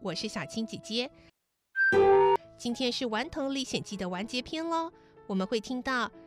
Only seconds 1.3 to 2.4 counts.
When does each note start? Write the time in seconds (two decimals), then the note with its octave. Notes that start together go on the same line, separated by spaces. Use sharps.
1.76 G6
1.92 G4 A4 B4 G5
2.11 A#5